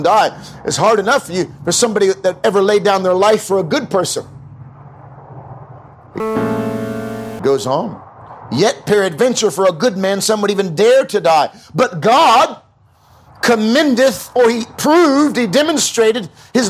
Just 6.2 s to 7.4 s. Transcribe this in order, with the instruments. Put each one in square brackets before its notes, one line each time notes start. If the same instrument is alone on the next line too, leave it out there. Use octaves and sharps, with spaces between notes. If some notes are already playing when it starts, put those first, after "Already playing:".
Already playing: [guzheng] A3
[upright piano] A#2 F3 G#3 C#4